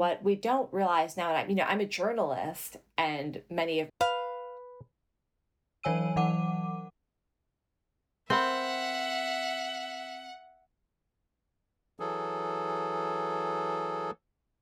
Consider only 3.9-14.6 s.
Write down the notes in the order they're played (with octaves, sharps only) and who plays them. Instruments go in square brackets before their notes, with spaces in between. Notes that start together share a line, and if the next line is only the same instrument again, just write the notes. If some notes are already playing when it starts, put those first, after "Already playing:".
[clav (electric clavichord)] B4 [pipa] F5
[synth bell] E3 F#3 C#5 G#5 E6 D#7
E3 F#3 F#5 D6 D#7
[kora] C4 [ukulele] A#4 C5 B5 [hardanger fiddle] E5 [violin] F#5
[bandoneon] E3 F#3 G#4 A4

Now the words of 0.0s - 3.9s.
what we don't realize now, and I, you know, I'm a journalist, and many of